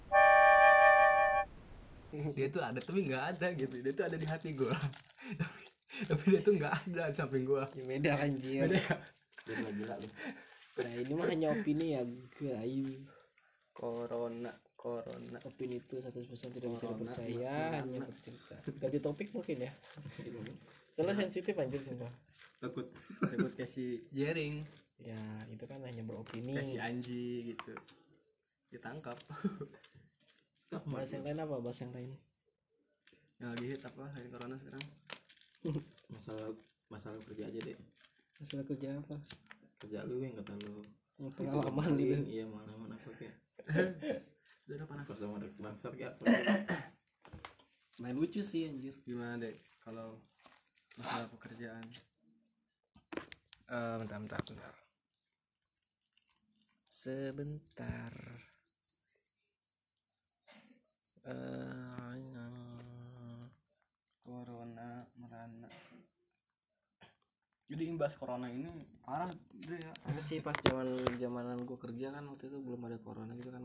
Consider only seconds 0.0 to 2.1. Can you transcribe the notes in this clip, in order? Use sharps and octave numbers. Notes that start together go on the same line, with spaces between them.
D5 D#5 G5 C#6